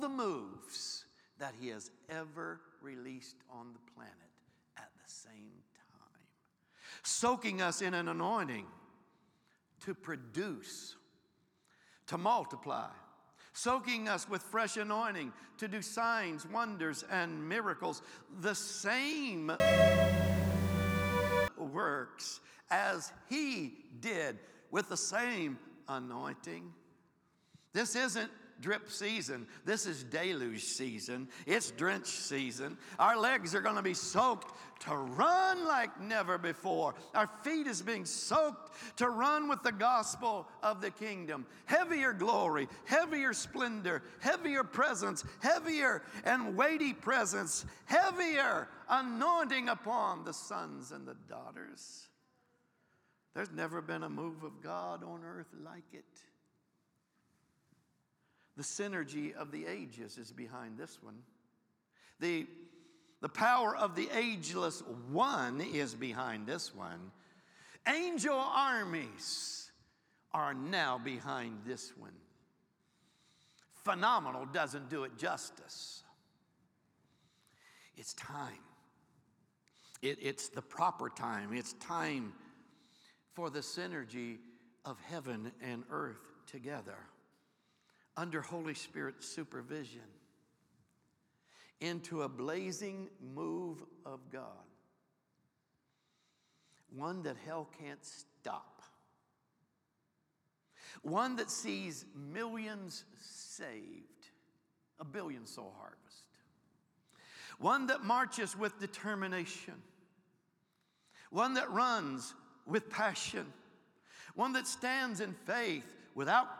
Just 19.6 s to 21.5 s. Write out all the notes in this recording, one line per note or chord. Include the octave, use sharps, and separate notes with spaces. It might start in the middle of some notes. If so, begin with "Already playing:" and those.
Already playing: F#2 E3 G3 C#5 E5
B4 D5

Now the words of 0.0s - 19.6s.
the moves that he has ever released on the planet at the same time. Soaking us in an anointing to produce, to multiply, soaking us with fresh anointing to do signs, wonders, and miracles, the same